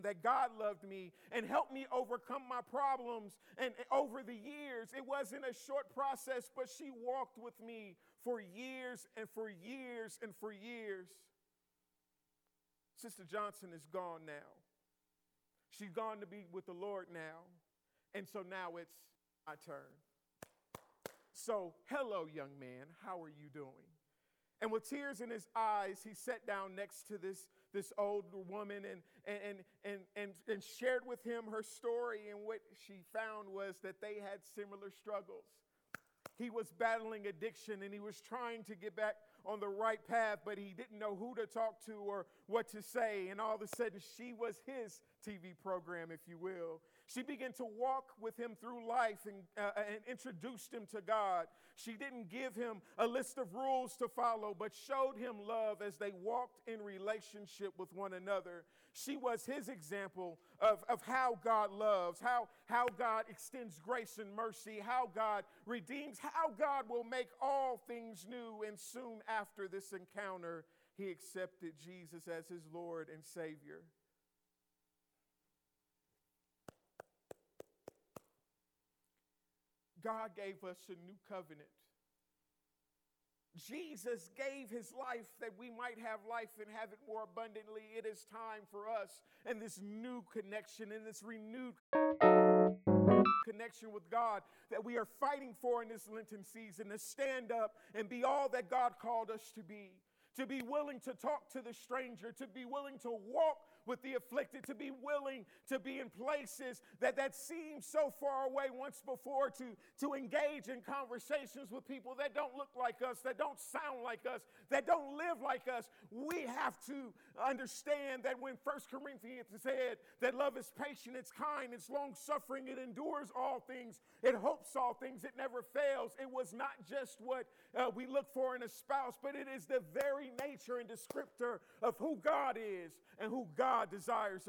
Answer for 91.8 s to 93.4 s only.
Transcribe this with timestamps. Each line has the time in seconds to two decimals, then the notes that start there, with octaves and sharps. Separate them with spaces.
91.93 D#4 C#5
92.21 F#3 D#4 A4 D#5 F5
92.87 G#2 F#3
93.07 G3 G#3 B3 F#4
93.25 D6 E6